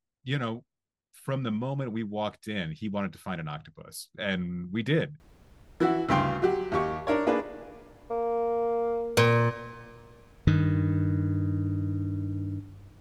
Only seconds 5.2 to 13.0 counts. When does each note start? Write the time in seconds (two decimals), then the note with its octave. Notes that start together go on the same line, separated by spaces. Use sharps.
5.80 E3 E4 F#4
6.09 D2 G2 C#3 G5 C6
6.42 F#3 F#4 G4
6.72 D#2 G4 C#6
7.07 D4 A#4 C#5
7.27 A#3 D4 G#4 B4
8.10 A#3
9.17 A#2
10.47 G2 D#3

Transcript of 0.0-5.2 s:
you know, from the moment we walked in, he wanted to find an octopus, and we did,